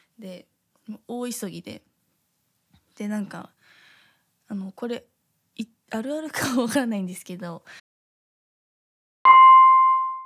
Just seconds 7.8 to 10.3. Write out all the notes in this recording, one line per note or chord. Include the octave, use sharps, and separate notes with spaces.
C6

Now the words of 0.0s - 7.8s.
で大急ぎででなんかあのこれあるあるかわからないんですけど